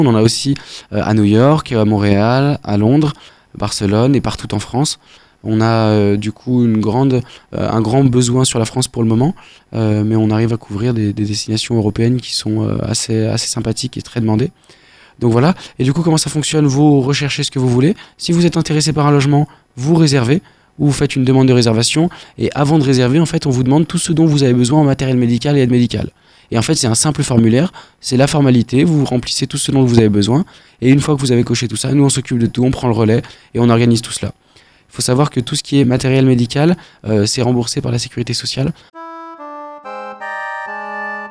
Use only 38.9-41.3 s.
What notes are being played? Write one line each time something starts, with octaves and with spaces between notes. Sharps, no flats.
E4
D4
G#3 C5 G5 E6
D5 D#5 G5 A#5
G#3 D5 A5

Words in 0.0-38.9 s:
On en a aussi euh, à New York, à Montréal, à Londres, Barcelone et partout en France. On a euh, du coup une grande, euh, un grand besoin sur la France pour le moment, euh, mais on arrive à couvrir des, des destinations européennes qui sont assez, assez sympathiques et très demandées. Donc voilà. Et du coup, comment ça fonctionne? Vous recherchez ce que vous voulez. Si vous êtes intéressé par un logement, vous réservez ou vous faites une demande de réservation. Et avant de réserver, en fait, on vous demande tout ce dont vous avez besoin en matériel médical et aide médicale. Et en fait, c'est un simple formulaire, c'est la formalité, vous remplissez tout ce dont vous avez besoin. Et une fois que vous avez coché tout ça, nous, on s'occupe de tout, on prend le relais et on organise tout cela. Il faut savoir que tout ce qui est matériel médical, euh, c'est remboursé par la sécurité sociale.